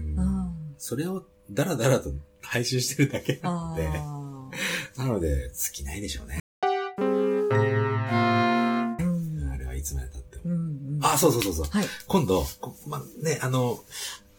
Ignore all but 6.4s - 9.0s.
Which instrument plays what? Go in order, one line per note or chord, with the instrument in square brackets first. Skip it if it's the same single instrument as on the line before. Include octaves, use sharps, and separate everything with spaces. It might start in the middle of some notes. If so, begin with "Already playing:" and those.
[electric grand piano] G4 F#5
[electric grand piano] G3 C4 [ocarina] G#4
[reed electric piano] A2 [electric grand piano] C3 A#5 A#6
[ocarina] A#3 [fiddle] F4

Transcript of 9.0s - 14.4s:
うんあれはいつまで経っても。うんうん。あ、そうそうそうそう。はい。今度、こまあ、ね、あの、